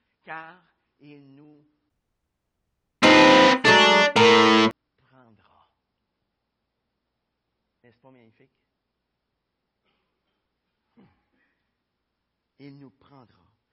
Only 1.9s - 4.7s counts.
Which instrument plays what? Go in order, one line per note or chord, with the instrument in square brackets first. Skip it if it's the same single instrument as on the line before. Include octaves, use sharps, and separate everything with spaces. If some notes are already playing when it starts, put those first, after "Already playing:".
[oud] G2 F3 D#4 [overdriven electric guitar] C4 B4
[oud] F#3 G#3 A3 [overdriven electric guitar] D4
[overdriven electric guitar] A2 [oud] A#4